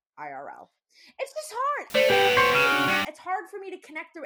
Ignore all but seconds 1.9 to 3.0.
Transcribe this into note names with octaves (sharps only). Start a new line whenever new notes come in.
A3 C5 D5
A2 B3 G4 B4
C5 C#5
C#3 F#4 F6
D4
G2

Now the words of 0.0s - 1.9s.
IRL. It's just hard.